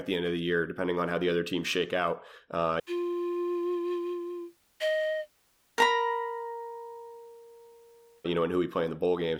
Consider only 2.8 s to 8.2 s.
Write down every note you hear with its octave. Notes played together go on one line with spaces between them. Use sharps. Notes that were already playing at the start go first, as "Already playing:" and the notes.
F4
D#5
A#4 A#5 B5